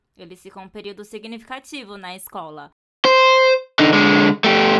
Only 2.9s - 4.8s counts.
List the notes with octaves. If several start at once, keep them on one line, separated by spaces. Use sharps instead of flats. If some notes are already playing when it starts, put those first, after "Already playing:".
C5
D3 D#4
D3 G#3
A3 G4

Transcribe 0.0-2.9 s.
eles ficam um período significativo na escola.